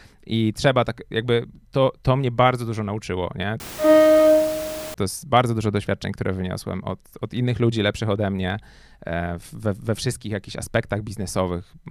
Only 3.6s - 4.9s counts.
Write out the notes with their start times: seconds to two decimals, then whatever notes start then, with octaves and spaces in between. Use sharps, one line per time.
3.81 D#4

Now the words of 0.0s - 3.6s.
i trzeba tak jakby, to, to mnie bardzo dużo nauczyło, nie?